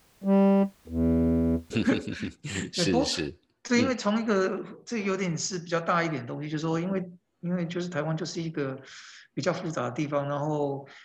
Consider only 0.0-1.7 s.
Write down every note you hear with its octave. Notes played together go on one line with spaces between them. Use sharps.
G3
E2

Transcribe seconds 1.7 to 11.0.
是是，对，因为从一个这有点是比较大一点东西，就是说，因为因为就是台湾就是一个比较复杂的地方，然后